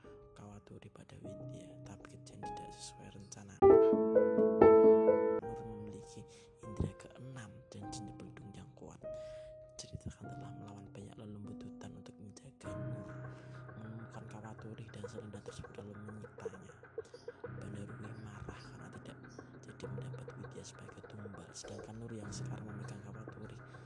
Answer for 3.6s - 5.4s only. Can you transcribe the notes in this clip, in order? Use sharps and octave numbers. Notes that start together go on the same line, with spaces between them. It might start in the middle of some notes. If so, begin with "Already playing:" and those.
G4
E4 A4
A3
B4
A3
E4 A4
A3
B4